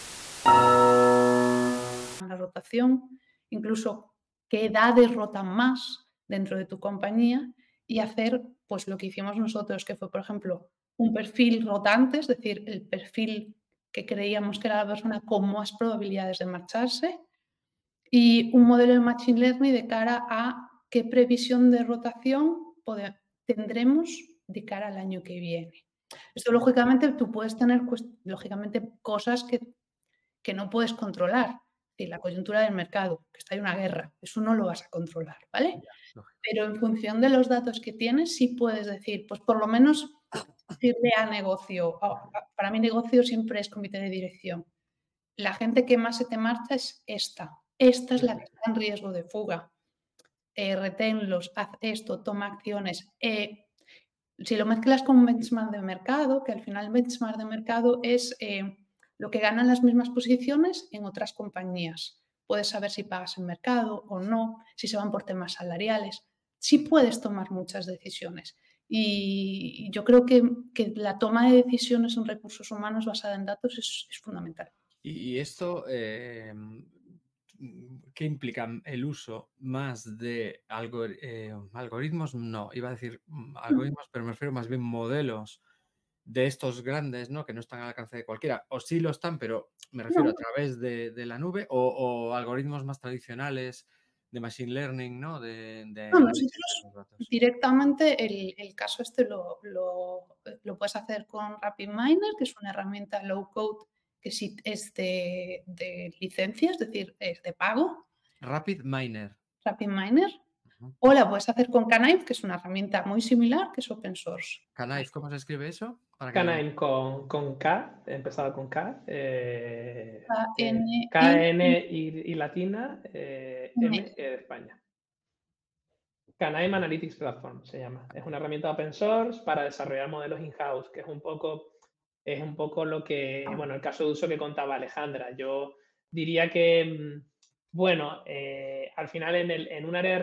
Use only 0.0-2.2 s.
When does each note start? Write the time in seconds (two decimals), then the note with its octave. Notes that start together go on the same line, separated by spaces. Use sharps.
0.46 B2 B3 A#5 E6